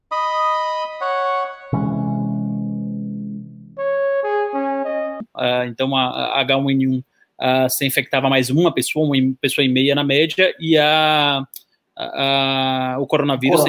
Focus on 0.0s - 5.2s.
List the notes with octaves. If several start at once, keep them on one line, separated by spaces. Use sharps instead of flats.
D#5 B5 D#6
C#5 F#5
C3 E3 G#3 C#4
C#5
G#4
C#4
D#5